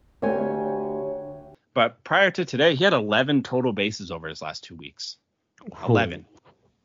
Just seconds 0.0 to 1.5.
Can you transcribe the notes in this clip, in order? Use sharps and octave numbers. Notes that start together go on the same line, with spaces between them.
D2 G4 C#5 G#5